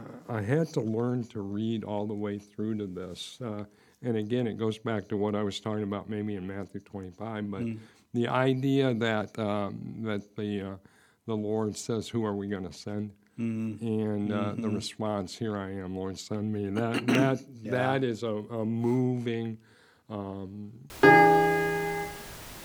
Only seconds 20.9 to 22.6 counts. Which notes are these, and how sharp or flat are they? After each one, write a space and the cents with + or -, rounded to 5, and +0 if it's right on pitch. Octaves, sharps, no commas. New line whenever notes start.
E3 +0 D4 +35 G#4 -30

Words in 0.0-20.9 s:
I had to learn to read all the way through to this. Uh, and again, it goes back to what I was talking about maybe in Matthew 25, but mm. the idea that, um, that the, uh, the Lord says, Who are we going to send? Mm. And uh, mm-hmm. the response, Here I am, Lord, send me. That, that, yeah. that is a, a moving um,